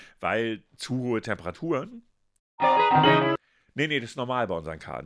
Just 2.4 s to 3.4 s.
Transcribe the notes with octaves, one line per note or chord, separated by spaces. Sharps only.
B2 C4 D5 A#5
G#4 B4
D#3 B3 C4
C#3 E3 D#4 C#5 F#7
E4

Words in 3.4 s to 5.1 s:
Nee, nee, das ist normal bei unseren Karten.